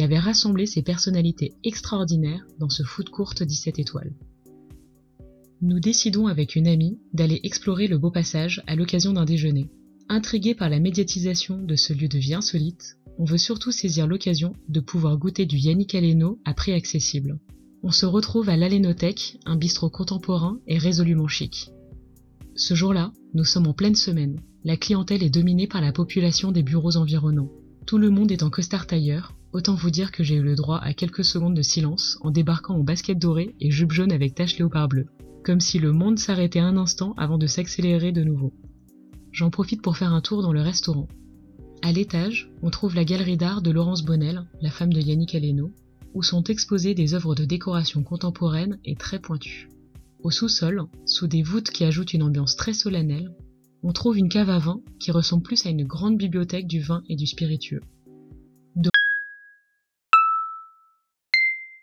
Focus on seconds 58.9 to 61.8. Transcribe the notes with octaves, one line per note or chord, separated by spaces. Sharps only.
G#6
E6
C7